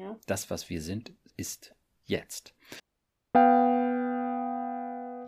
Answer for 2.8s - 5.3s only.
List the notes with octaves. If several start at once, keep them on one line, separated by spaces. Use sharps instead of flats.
B3 F5 G5